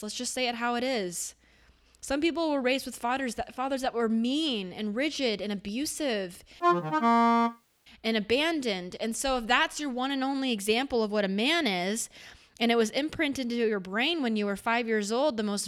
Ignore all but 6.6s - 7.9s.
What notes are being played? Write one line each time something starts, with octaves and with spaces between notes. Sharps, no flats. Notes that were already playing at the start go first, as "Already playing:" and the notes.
F4
F3
D#3
D#4
A#3